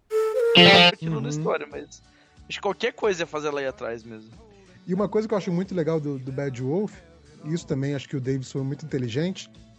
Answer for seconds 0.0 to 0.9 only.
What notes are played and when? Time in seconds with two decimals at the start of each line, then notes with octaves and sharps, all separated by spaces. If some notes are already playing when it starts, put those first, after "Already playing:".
0.12 A4
0.35 C5
0.40 A#4
0.57 F3 A4
0.66 G3
0.74 F3